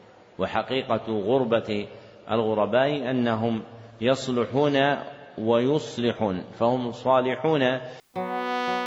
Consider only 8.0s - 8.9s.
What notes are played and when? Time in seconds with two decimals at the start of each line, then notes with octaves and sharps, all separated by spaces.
8.16 F#3 B3
8.67 F#3